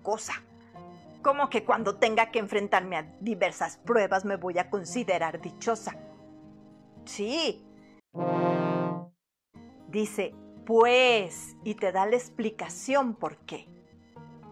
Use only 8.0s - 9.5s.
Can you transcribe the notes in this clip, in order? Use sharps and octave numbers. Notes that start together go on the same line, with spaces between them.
C3 D#3 F3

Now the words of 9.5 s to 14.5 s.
dice, pues, y te da la explicación por qué